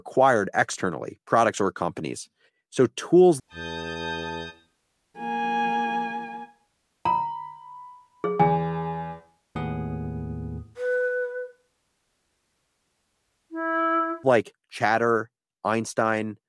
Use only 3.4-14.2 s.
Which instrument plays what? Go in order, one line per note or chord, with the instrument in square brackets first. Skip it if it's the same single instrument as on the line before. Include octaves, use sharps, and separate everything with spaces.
[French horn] E2 [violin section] A5 D#6 G6
[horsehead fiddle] A#3 G#5
[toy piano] A#5 [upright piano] B5
[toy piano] G#4
[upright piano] E2 [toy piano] G#5
[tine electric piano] D#2 A2 B3 G#4 F#5 D#6
[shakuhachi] B4
[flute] E4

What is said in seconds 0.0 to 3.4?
acquired externally, products or companies. So tools